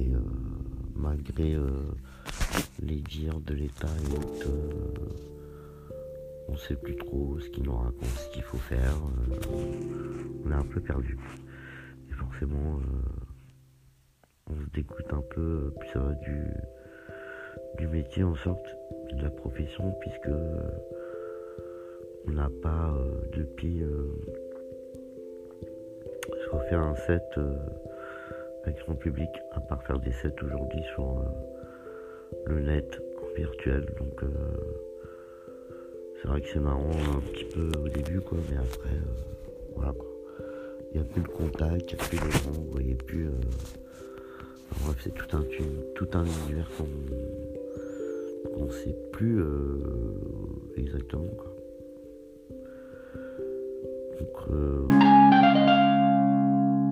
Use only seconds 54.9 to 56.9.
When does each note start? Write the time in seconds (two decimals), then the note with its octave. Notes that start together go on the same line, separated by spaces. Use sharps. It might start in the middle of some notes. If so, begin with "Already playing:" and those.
Already playing: C#3 G#3 C#4
55.01 A#5
55.05 G#5
55.32 G5
55.43 F5
55.55 D#5
55.68 F5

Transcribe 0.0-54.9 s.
et euh, malgré euh, les dires de l'État et euh, on sait plus trop ce qu'il nous raconte, ce qu'il faut faire. on est un peu perdu. Et forcément, on se dégoûte un peu, puis ça va du, du métier en sorte, de la profession, puisque on n'a pas depuis fait un set avec son public, à part faire des sets aujourd'hui sur euh, le net en virtuel. Donc euh, c'est vrai que c'est marrant un petit peu au début quoi, mais après euh, voilà quoi. Il n'y a plus le contact, il n'y a plus les gens, vous voyez plus. bref, c'est tout un, tout un univers qu'on ne sait plus exactement quoi. Donc euh,